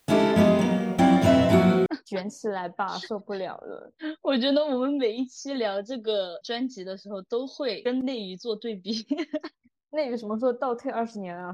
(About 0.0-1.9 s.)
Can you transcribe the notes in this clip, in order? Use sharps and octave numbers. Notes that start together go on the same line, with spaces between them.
G#3 B3 C#4 E4 G4 A4
G#3 B3 G4 G#4
F#3 A#3
F#3 C4 E4 D5 F5
F2 B2 F#3 C4 B4 E5
F3 F#3 A#3 E4 F#4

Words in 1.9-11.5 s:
卷起来吧，受不了了。我觉得我们每一期聊这个专辑的时候，都会跟内娱做对比。内娱什么时候倒退二十年啊？